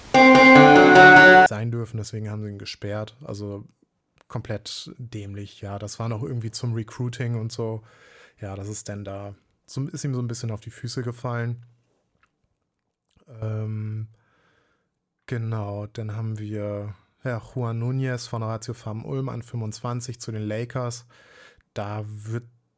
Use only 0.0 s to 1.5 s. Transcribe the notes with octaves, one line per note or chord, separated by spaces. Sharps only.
C4
C4
D3
F#3
F#3
F#3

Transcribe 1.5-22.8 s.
sein dürfen, deswegen haben sie ihn gesperrt. Also komplett dämlich. Ja, das war noch irgendwie zum Recruiting und so. Ja, das ist dann da, so, ist ihm so ein bisschen auf die Füße gefallen. Ähm, genau, dann haben wir ja, Juan Nunez von Ratio Farm Ulm an 25 zu den Lakers. Da wird